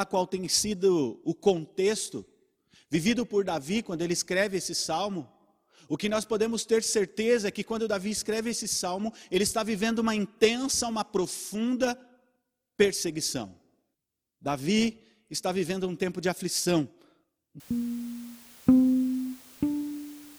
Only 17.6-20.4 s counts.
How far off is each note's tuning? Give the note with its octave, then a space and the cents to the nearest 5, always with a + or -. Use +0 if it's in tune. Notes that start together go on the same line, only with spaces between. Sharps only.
A#3 +35
C4 -30
D4 +0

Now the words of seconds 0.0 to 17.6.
qual tenha sido o contexto vivido por Davi quando ele escreve esse salmo, o que nós podemos ter certeza é que quando Davi escreve esse salmo, ele está vivendo uma intensa, uma profunda perseguição. Davi está vivendo um tempo de aflição, um